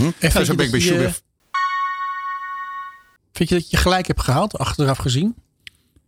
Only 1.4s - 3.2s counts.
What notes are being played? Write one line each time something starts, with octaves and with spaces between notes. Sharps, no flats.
C#6 F#6 A#6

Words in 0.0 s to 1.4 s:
En zo ben ik bij dat je, Schubert.